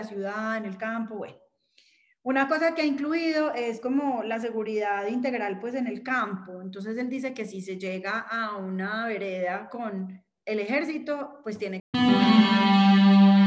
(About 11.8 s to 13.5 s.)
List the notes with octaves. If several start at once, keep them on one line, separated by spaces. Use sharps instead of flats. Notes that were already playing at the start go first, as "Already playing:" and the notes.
B3
G3
A3
G3